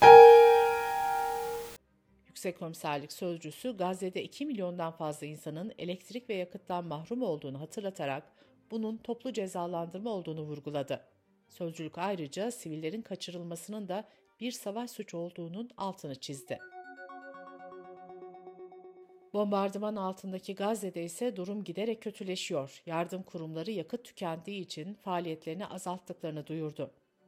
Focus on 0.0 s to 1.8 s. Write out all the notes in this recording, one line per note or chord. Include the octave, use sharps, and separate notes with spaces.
A#4 G5 G#5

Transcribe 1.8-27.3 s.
Yüksek Komiserlik Sözcüsü Gazze'de 2 milyondan fazla insanın elektrik ve yakıttan mahrum olduğunu hatırlatarak bunun toplu cezalandırma olduğunu vurguladı. Sözcülük ayrıca sivillerin kaçırılmasının da bir savaş suçu olduğunun altını çizdi. Bombardıman altındaki Gazze'de ise durum giderek kötüleşiyor. Yardım kurumları yakıt tükendiği için faaliyetlerini azalttıklarını duyurdu.